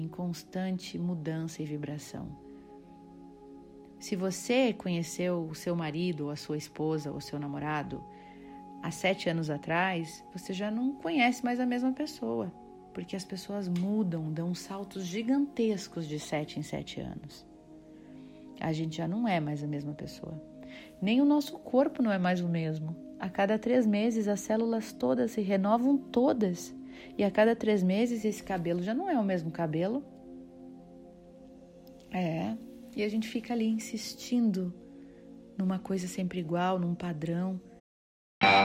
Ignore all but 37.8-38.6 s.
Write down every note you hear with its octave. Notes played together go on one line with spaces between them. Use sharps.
G2 F5 G5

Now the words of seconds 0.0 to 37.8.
em constante mudança e vibração. Se você conheceu o seu marido, ou a sua esposa, ou o seu namorado há sete anos atrás, você já não conhece mais a mesma pessoa, porque as pessoas mudam, dão saltos gigantescos de sete em sete anos a gente já não é mais a mesma pessoa. Nem o nosso corpo não é mais o mesmo. A cada três meses as células todas se renovam todas. E a cada três meses esse cabelo já não é o mesmo cabelo. É. E a gente fica ali insistindo numa coisa sempre igual, num padrão.